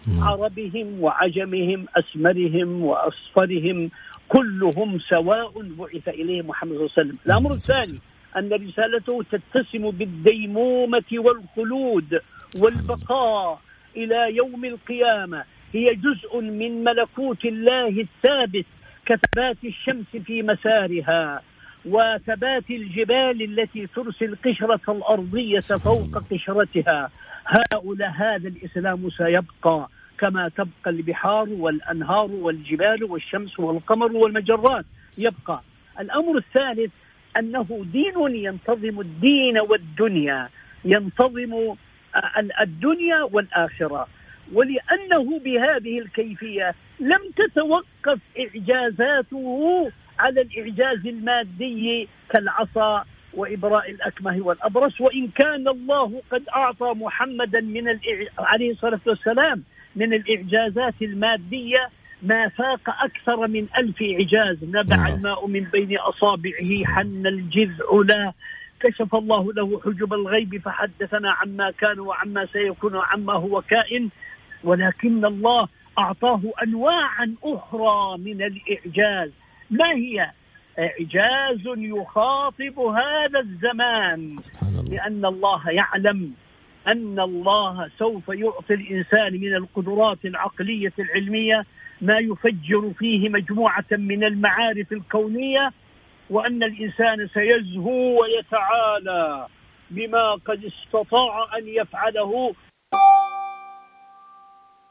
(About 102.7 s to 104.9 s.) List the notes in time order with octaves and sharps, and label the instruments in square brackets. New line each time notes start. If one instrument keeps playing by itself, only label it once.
[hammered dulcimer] G5 D6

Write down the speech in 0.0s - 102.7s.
عربهم وعجمهم أسمرهم وأصفرهم كلهم سواء بعث إليه محمد صلى الله عليه وسلم. الأمر الثاني أن رسالته تتسم بالديمومة والخلود والبقاء إلى يوم القيامة. هي جزء من ملكوت الله الثابت كثبات الشمس في مسارها وثبات الجبال التي ترسل قشرة الأرضية فوق قشرتها. هؤلاء هذا الإسلام سيبقى. كما تبقى البحار والأنهار والجبال والشمس والقمر والمجرات. يبقى الأمر الثالث أنه دين ينتظم الدين والدنيا ينتظم الدنيا والآخرة. ولأنه بهذه الكيفية لم تتوقف إعجازاته على الإعجاز المادي كالعصا وإبراء الأكمه والأبرص. وإن كان الله قد أعطى محمدا من عليه الصلاة والسلام من الإعجازات المادية ما فاق أكثر من ألف إعجاز. نبع نعم. الماء من بين أصابعه حن الجذع لا كشف الله له حجب الغيب فحدثنا عما كان وعما سيكون وعما هو كائن. ولكن الله أعطاه أنواعا أخرى من الإعجاز. ما هي؟ إعجاز يخاطب هذا الزمان. لأن الله يعلم. أن الله سوف يعطي الإنسان من القدرات العقلية العلمية ما يفجر فيه مجموعة من المعارف الكونية وأن الإنسان سيزهو ويتعالى بما قد استطاع أن يفعله